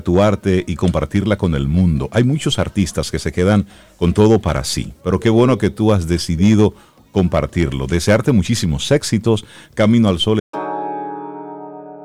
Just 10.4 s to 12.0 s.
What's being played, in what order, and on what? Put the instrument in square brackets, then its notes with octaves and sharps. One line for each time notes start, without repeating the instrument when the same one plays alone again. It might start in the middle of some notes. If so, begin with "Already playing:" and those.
[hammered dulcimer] D3 F#3 D#4 G#4